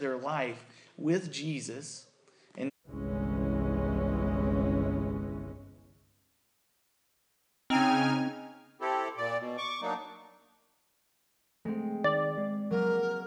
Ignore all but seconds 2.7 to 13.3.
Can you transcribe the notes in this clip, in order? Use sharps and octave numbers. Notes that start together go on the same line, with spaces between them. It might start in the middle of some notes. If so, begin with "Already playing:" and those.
G1 C2 E3 G#3 C#4
C#3 C4 D#4 G5 G#5 F6
C4 E4 G4 A4
A#2 D5
B2
C#6 D6
F#3 A#3 D4 D#4
G#3 A3 C4
D#3 D5
G#3
F#3 A#3 A#4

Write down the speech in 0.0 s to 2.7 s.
their life with Jesus and